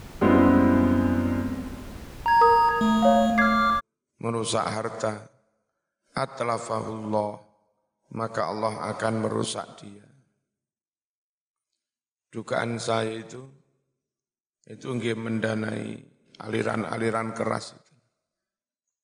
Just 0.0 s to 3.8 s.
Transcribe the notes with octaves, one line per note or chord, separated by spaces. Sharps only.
F#2 G3 G#3 B3 C4 E4
A#5 G#6
A#4 D#6
A3
C#5 F5
D6 F6 G#6 C7